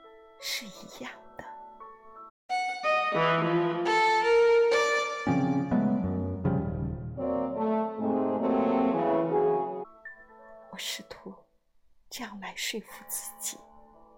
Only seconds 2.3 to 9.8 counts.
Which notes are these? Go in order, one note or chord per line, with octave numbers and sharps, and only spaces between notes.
F#5
D#5
E3
F3
A4
A#4
D5
C#3 F3 C4 C#4
F#3 G#3 A3 B3
F#2
G#1 C#3 F3 G3
D#1
F#3 A#3 C4 C#5 D5
A3
G#2 C3 G#3 A3 C4
C3 F#3 A3 A#3 C4
C#3 E3
C#3 F#3 F#4 G#4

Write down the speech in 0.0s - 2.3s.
是一样的。